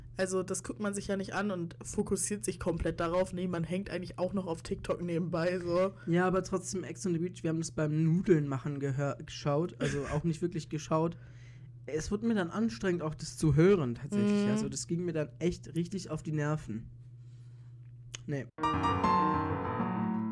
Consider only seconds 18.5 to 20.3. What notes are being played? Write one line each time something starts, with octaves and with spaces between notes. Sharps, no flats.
D#3
A#5 D6
F#2
A#5 D6
G1
F#3 A5 C6
D#3
F#2
G1
A#1
F#3
A2